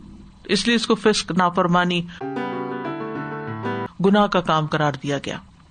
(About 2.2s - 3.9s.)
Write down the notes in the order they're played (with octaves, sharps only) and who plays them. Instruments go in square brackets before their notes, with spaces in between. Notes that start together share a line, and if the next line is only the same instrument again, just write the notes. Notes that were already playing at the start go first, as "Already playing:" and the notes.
[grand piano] C#3 G4
G3 B3
C#3 F#4
G3 B3
D3 E4
A3
D3
A3
A2
G3 B3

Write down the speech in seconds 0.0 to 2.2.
اس لیے اس کو فسق، نافرمانی